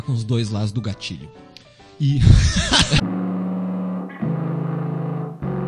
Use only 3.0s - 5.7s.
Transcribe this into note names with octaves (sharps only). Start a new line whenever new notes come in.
A2 F#3 C#4
C#3 E3 A3
C#2 C#3 F#3